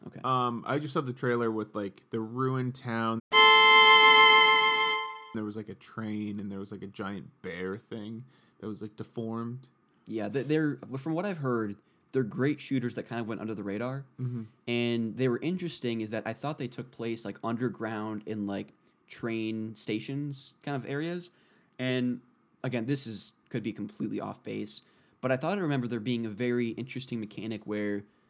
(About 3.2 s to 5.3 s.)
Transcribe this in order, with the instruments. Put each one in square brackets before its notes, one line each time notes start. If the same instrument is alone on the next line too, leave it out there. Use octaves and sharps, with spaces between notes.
[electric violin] A4 C6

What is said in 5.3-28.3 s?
There was like a train, and there was like a giant bear thing that was like deformed. Yeah, they- they're from what I've heard, they're great shooters that kind of went under the radar. Mm-hmm. And they were interesting. Is that I thought they took place like underground in like train stations kind of areas. And again, this is could be completely off base, but I thought I remember there being a very interesting mechanic where